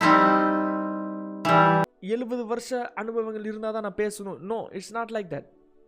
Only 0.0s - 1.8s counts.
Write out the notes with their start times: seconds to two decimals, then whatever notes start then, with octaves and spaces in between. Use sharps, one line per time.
0.01 G3 C4 D#4 E4
1.45 E3 G3